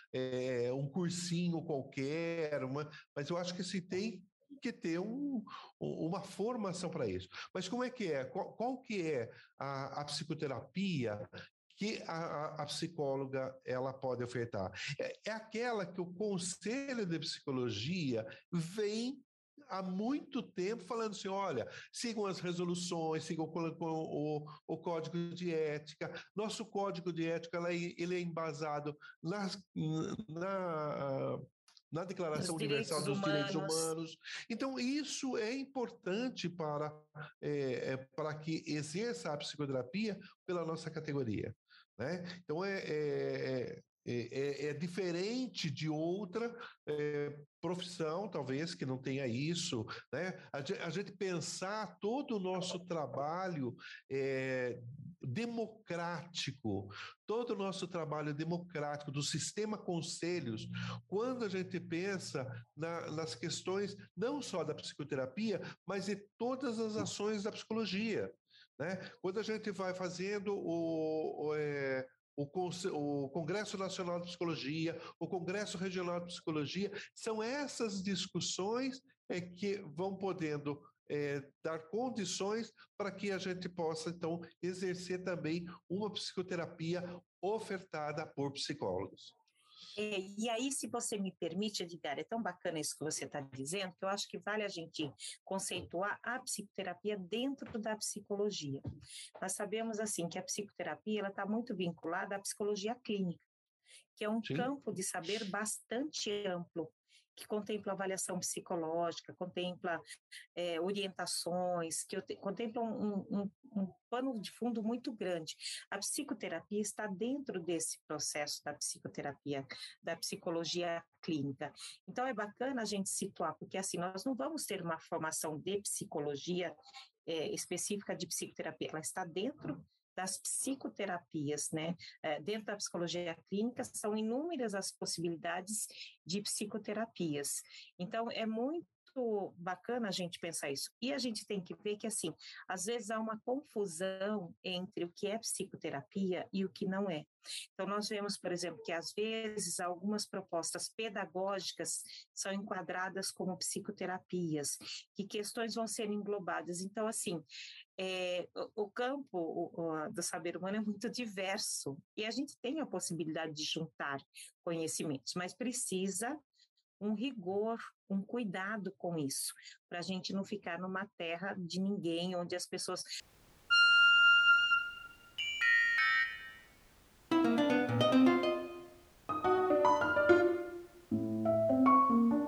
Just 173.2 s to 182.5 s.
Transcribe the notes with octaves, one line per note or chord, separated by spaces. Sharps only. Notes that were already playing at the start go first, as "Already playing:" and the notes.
F6
D7 F7 F#7
F6 A#6 B6 D#7
E6 G6 A6 C#7 D#7
E4
A#3
D4
B3
A#2
D#5
C4
F4
D#5
D#6
F#4
F#4
D4
B5
F6
D5
F4
A2
E5
C4
C#6
A#3
D4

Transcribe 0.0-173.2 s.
é, um cursinho qualquer, uma, mas eu acho que se tem que ter um, uma formação para isso. Mas como é que é? Qual, qual que é a, a psicoterapia que a, a, psicóloga ela pode ofertar? É, é aquela que o Conselho de Psicologia vem há muito tempo falando assim, olha, sigam as resoluções, sigam o, o, o código de ética. Nosso código de ética ele é embasado nas, na na Declaração Universal dos Direitos Humanos. Então, isso é importante para, é, é, para que exerça a psicoterapia pela nossa categoria. Né? Então, é, é, é, é diferente de outra profissão, talvez, que não tenha isso, né? A, a gente pensar todo o nosso trabalho é, democrático, todo o nosso trabalho democrático do sistema conselhos, quando a gente pensa na, nas questões não só da psicoterapia, mas de todas as ações da psicologia. Né? Quando a gente vai fazendo o, o é, o, Congresso Nacional de Psicologia, o Congresso Regional de Psicologia, são essas discussões é, que vão podendo é, dar condições para que a gente possa, então, exercer também uma psicoterapia ofertada por psicólogos. É, e aí, se você me permite, Edgar, é tão bacana isso que você está dizendo, que eu acho que vale a gente conceituar a psicoterapia dentro da psicologia. Nós sabemos, assim, que a psicoterapia está muito vinculada à psicologia clínica, que é um Sim. campo de saber bastante amplo, que contempla avaliação psicológica, contempla é, orientações, que contempla um, um, um, pano de fundo muito grande. A psicoterapia está dentro desse processo da psicoterapia, da psicologia clínica. Então é bacana a gente situar, porque assim nós não vamos ter uma formação de psicologia é, específica de psicoterapia, ela está dentro das psicoterapias, né? É, dentro da psicologia clínica, são inúmeras as possibilidades de psicoterapias. Então, é muito bacana a gente pensar isso. E a gente tem que ver que, assim, às vezes há uma confusão entre o que é psicoterapia e o que não é. Então, nós vemos, por exemplo, que às vezes algumas propostas pedagógicas são enquadradas como psicoterapias, que questões vão ser englobadas. Então, assim, é, o campo o, do saber humano é muito diverso e a gente tem a possibilidade de juntar conhecimentos, mas precisa um rigor, um cuidado com isso, para a gente não ficar numa terra de ninguém, onde as pessoas